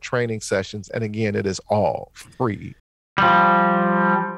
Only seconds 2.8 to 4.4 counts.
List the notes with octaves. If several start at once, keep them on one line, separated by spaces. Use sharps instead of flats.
F3 G3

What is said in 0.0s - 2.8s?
training sessions. And again, it is all free